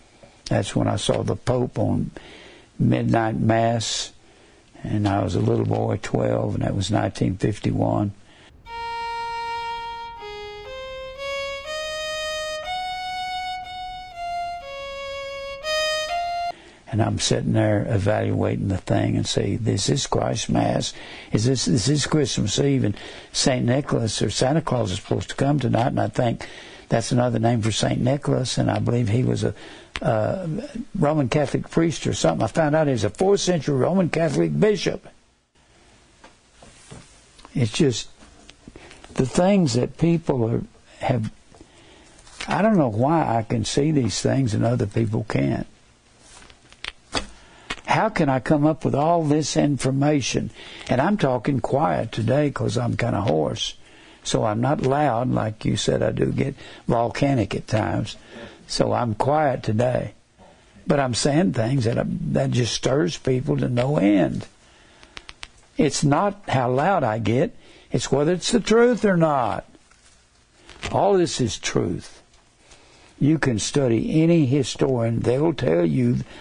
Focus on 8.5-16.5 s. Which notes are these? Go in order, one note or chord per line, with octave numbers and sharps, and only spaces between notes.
A#4
G#4
C5
C#5
D#5
F#5
F#5
F5
C#5
D#5
F5